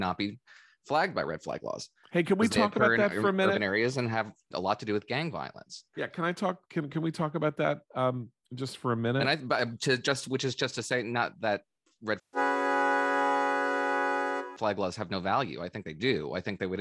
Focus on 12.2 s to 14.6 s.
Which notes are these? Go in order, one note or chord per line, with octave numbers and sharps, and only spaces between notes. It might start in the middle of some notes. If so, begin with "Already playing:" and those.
C#4 F#4 G#4 B4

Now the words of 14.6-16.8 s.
flag laws have no value. I think they do. I think they would